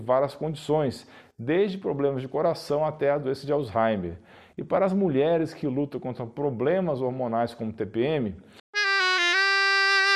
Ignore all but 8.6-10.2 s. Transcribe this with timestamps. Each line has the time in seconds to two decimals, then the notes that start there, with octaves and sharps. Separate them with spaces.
8.75 G#4
8.84 G4
9.00 F#4
9.18 F4
9.34 G4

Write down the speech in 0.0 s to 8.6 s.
várias condições, desde problemas de coração até a doença de Alzheimer. E para as mulheres que lutam contra problemas hormonais como TPM,